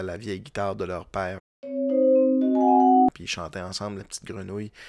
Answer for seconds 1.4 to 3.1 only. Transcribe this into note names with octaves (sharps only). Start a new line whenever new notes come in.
C4 C#5
D#4 C5
C4
F#4 D#5
G#5
F#5
C4
F#5
D#4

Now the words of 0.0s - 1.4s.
la vieille guitare de leur père,